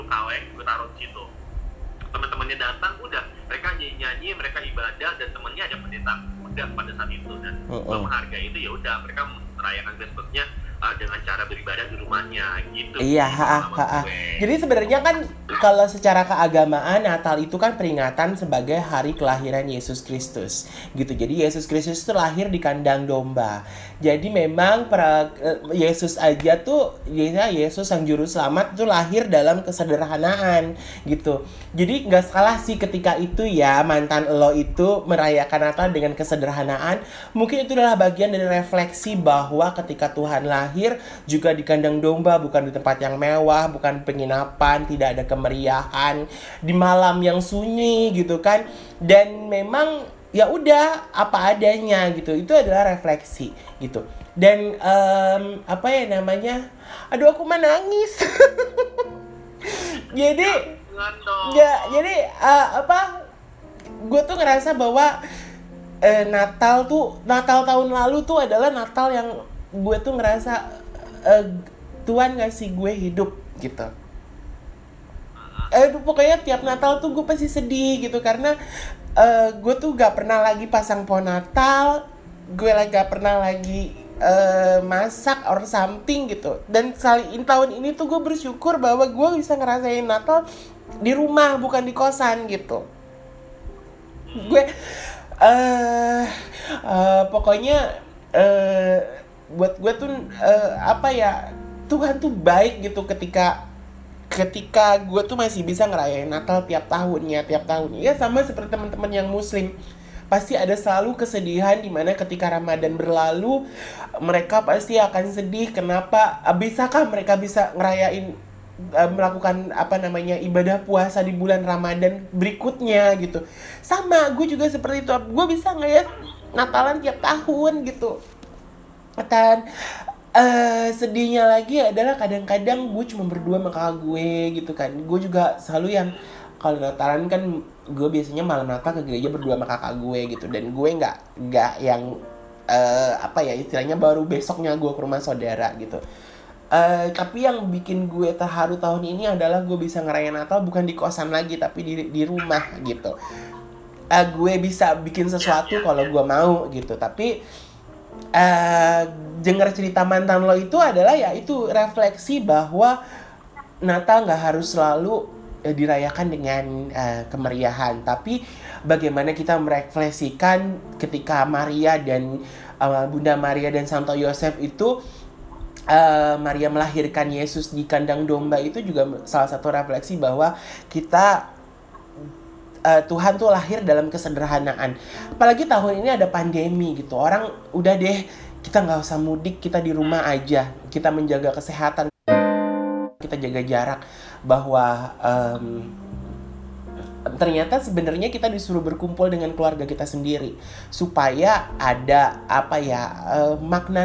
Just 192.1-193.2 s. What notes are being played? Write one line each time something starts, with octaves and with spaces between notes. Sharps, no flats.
G#3 C4 D4 B4 C5 D#5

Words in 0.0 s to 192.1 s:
kaleng gue taruh di situ. Teman-temannya datang udah. Mereka nyanyi nyanyi mereka ibadah dan temennya ada pendeta. Udah pada saat itu dan gue oh. menghargai itu ya udah. Mereka merayakan Christmasnya uh, dengan cara beribadah di rumahnya gitu Iya, ha, ha, ha. gue. Jadi sebenarnya kan kalau secara keagamaan Natal itu kan peringatan sebagai hari kelahiran Yesus Kristus gitu. Jadi Yesus Kristus itu lahir di kandang domba. Jadi memang pra- eh, Yesus aja tuh ya Yesus sang juru selamat itu lahir dalam kesederhanaan gitu. Jadi nggak salah sih ketika itu ya mantan lo itu merayakan Natal dengan kesederhanaan. Mungkin itu adalah bagian dari refleksi bahwa ketika Tuhan lahir juga di kandang domba bukan di tempat yang mewah, bukan penginapan, tidak ada kemeriahan, di malam yang sunyi gitu kan. Dan memang ya udah apa adanya gitu. Itu adalah refleksi gitu. Dan em, apa ya namanya? Aduh aku menangis. Jadi Jangan dong. Ya, jadi eh, apa? Gue tuh ngerasa bahwa eh, Natal tuh Natal tahun lalu tuh adalah Natal yang gue tuh ngerasa eh, Tuhan ngasih gue hidup gitu. Eh, pokoknya tiap Natal tuh gue pasti sedih gitu karena eh, gue tuh gak pernah lagi pasang pohon Natal, gue lagi gak pernah lagi eh, masak or something gitu. Dan kali ini tahun ini tuh gue bersyukur bahwa gue bisa ngerasain Natal di rumah bukan di kosan gitu. Gue eh eh, pokoknya eh buat gue tuh eh, apa ya Tuhan tuh baik gitu ketika ketika gue tuh masih bisa ngerayain Natal tiap tahunnya tiap tahunnya ya sama seperti teman-teman yang Muslim. Pasti ada selalu kesedihan di mana ketika Ramadan berlalu mereka pasti akan sedih. Kenapa? Eh, bisakah mereka bisa ngerayain eh, melakukan apa namanya ibadah puasa di bulan Ramadan berikutnya gitu? Sama gue juga seperti itu. Gue bisa nggak ya Natalan tiap tahun gitu. Dan eh sedihnya lagi adalah kadang-kadang gue cuma berdua sama kakak gue gitu kan gue juga selalu yang kalau Natalan kan gue biasanya malam Natal ke gereja berdua sama kakak gue gitu dan gue nggak nggak yang eh apa ya istilahnya baru besoknya gue ke rumah saudara gitu Eh, tapi yang bikin gue terharu tahun ini adalah gue bisa ngerayain Natal bukan di kosan lagi tapi di di rumah gitu. Eh, gue bisa bikin sesuatu kalau gue mau gitu. Tapi eh dengar cerita mantan lo itu adalah ya itu refleksi bahwa Natal nggak harus selalu eh, dirayakan dengan eh, kemeriahan, tapi bagaimana kita merefleksikan ketika Maria dan eh, Bunda Maria dan Santo Yosef itu eh, Maria melahirkan Yesus di kandang domba itu juga salah satu refleksi bahwa kita eh, Tuhan tuh lahir dalam kesederhanaan. Apalagi tahun ini ada pandemi gitu. Orang udah deh kita nggak usah mudik, kita di rumah aja. Kita menjaga kesehatan,